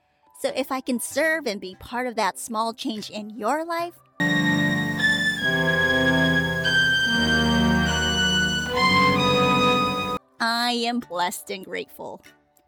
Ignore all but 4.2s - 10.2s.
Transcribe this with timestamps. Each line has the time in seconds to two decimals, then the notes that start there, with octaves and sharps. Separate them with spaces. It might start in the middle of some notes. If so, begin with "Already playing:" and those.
Already playing: G2 D3 F3 A3 A#6
4.99 A6
5.41 E2 C3 E3 G#6
6.66 G6
7.07 D#2 D#3 F#3 A#3
7.90 F#6
8.74 G1 F#2 C#3 F#3 B3 C6
9.16 D#6